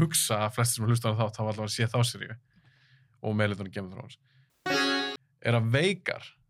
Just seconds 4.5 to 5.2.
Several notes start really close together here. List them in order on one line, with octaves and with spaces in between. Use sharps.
F#4 C#4 G#4